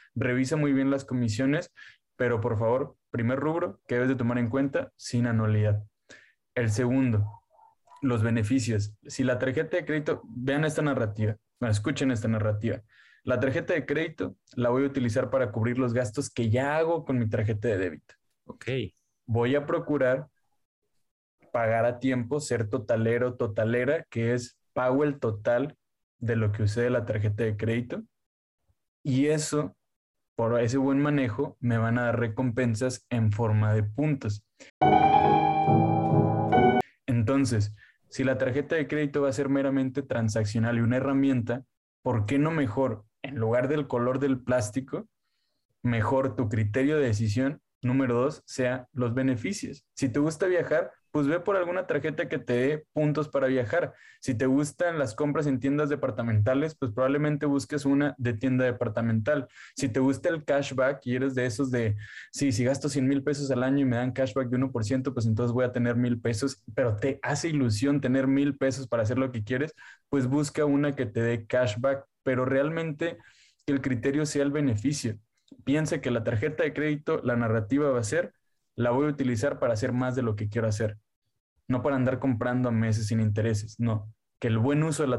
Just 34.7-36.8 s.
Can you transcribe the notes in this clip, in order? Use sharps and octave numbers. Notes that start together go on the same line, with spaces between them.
D#3 G#3 F#5
G5
G5
G#5
D#3 G#3 G5
A2 E3 G#3
A2 E3 G#3
B2 G3 A#3 F#5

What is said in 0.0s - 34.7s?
Revisa muy bien las comisiones, pero por favor, primer rubro que debes de tomar en cuenta, sin anualidad. El segundo, los beneficios. Si la tarjeta de crédito, vean esta narrativa, escuchen esta narrativa. La tarjeta de crédito la voy a utilizar para cubrir los gastos que ya hago con mi tarjeta de débito. Ok. Voy a procurar pagar a tiempo, ser totalero, totalera, que es pago el total de lo que usé de la tarjeta de crédito. Y eso, por ese buen manejo, me van a dar recompensas en forma de puntos.